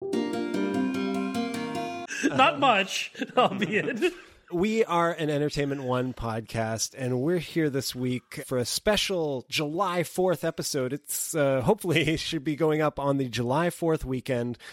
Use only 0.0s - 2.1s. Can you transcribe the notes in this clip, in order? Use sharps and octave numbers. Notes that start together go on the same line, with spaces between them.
G4
A#3 D4 F4
A#3 D4 F4
G3 D4
C4 F4
G3
F4
A#3
D#3
F4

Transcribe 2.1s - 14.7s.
Not much, albeit. We are an Entertainment One podcast, and we're here this week for a special July 4th episode. It's uh, hopefully it should be going up on the July 4th weekend.